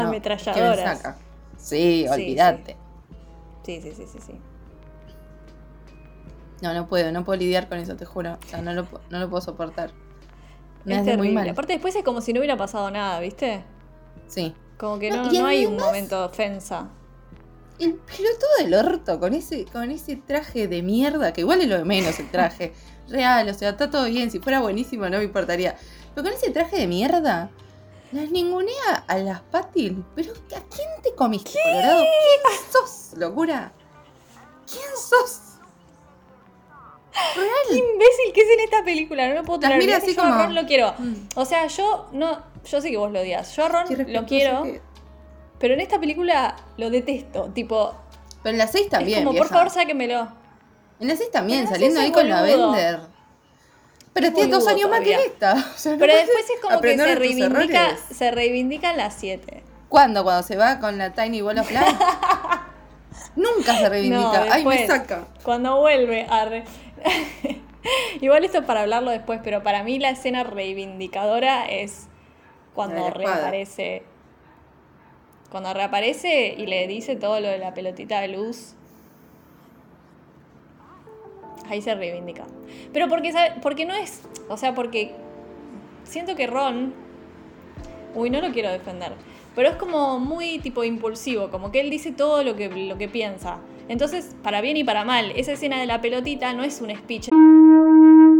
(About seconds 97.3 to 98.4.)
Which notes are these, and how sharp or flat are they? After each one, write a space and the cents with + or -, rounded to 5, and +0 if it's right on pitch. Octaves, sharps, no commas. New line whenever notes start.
D#4 +25